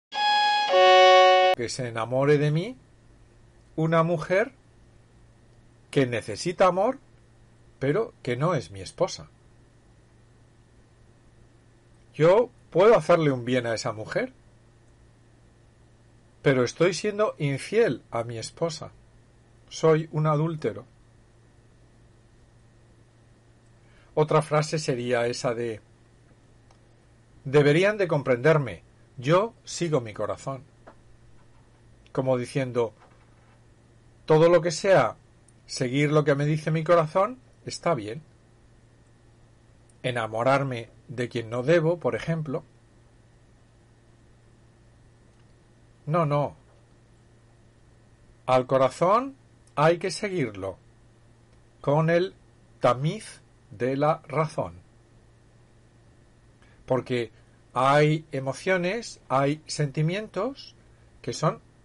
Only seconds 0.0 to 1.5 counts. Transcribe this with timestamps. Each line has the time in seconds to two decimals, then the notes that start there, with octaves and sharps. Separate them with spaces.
0.15 G#5
0.72 F#4 C#5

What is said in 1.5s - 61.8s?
que se enamore de mí una mujer que necesita amor, pero que no es mi esposa. Yo puedo hacerle un bien a esa mujer, pero estoy siendo infiel a mi esposa. Soy un adúltero. Otra frase sería esa de Deberían de comprenderme. yo sigo mi corazón. Como diciendo, todo lo que sea seguir lo que me dice mi corazón está bien. Enamorarme de quien no debo, por ejemplo. No, no. Al corazón hay que seguirlo con el tamiz de la razón. Porque hay emociones, hay sentimientos que son